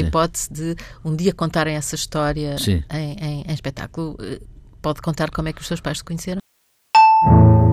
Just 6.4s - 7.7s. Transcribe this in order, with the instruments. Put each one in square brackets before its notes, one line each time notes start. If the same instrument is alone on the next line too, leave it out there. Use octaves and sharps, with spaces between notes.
[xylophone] A5
[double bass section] E2 A2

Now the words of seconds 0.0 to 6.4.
hipótese de um dia contarem essa história em, em, em espetáculo. Pode contar como é que os seus pais se conheceram?